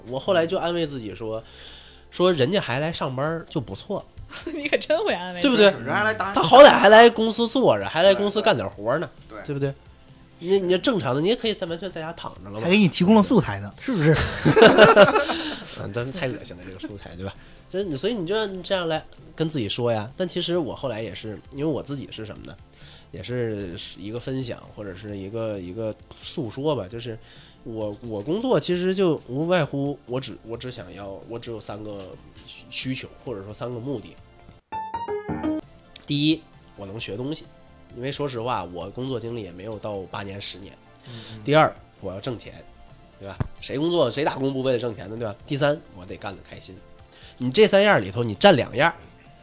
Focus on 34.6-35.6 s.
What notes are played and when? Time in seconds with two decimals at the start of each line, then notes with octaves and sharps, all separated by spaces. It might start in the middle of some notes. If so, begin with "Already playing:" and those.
34.72 A5
34.94 A#5
35.08 G#4
35.28 D#2
35.43 D#4